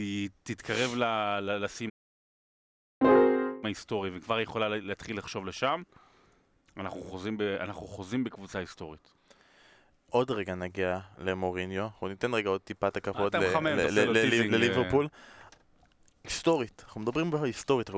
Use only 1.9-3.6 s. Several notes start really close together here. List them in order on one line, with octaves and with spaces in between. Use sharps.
C4 C5 G#4 F#4 A#4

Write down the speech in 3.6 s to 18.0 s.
ההיסטורי, וכבר היא יכולה להתחיל לחשוב לשם. אנחנו חוזים, ב, אנחנו חוזים בקבוצה היסטורית. עוד רגע נגיע למוריניו, אנחנו ניתן רגע עוד טיפה את הכבוד לליברפול. היסטורית, אנחנו מדברים פה היסטורית, אנחנו